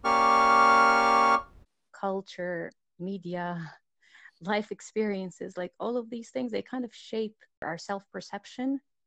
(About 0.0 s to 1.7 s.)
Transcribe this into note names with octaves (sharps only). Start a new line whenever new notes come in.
A#3 C#4 G4 D5 C#6 F6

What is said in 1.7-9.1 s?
culture, media, life experiences, like all of these things, they kind of shape our self perception